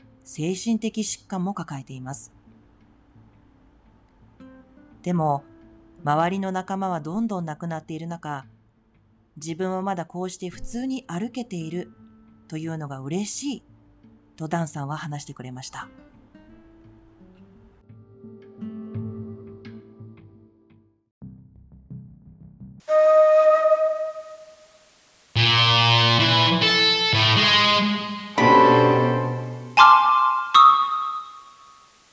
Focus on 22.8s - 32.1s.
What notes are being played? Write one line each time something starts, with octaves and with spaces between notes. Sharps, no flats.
D#5
A#2
E3
A4
A2
G#3
B2 C#4 D4 G4 A4 C5 B5
G#5 A5 C6 D6 F6
C#6 D#6 E6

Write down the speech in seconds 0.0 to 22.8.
精神的疾患も抱えています。でも、周りの仲間はどんどん亡くなっている中、自分はまだこうして普通に歩けているというのが嬉しいとダンさんは話してくれました。